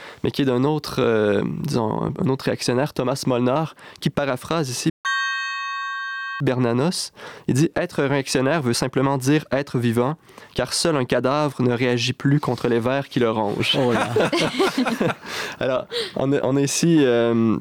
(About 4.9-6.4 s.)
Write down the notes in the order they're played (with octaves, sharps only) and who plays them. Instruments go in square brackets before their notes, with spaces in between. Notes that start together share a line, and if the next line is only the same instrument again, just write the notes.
[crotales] C#6 G6 A#6 G7